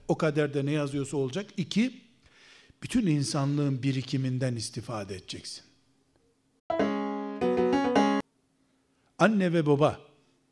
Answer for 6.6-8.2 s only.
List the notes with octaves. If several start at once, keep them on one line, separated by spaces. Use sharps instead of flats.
E4
G#3 C#4
F#3 B3
F#3 B3
C#4
B3
G#3 C#4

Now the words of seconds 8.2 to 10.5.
Anne ve baba